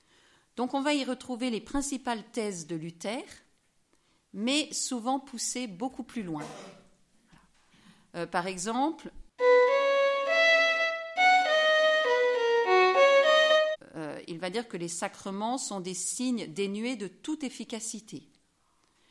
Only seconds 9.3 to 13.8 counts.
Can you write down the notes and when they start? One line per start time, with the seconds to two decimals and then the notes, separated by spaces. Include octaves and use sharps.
9.40 B4
9.71 C#5
10.29 E5
11.18 F#5
11.49 D#5
12.07 B4
12.37 A#4
12.68 F#4
12.97 C#5
13.26 D#5